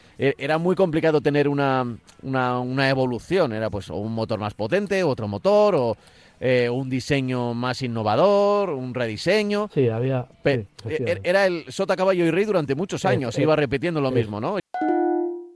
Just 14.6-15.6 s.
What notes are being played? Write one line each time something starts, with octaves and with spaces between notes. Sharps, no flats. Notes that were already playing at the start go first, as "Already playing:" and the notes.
F#5
D#4
F4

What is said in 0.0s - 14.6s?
e, era muy complicado tener una, una, evolución, era pues un motor más potente, otro motor, o eh, un diseño más innovador, un rediseño. Sí, había... E, era el sota, caballo y rey durante muchos años, iba repitiendo lo mismo, ¿no?